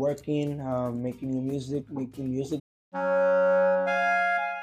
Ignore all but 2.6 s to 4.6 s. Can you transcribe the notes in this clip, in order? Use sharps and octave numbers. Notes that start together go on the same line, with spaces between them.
F#3 C#4
F5 G#5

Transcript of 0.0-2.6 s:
working, um, making new music, making music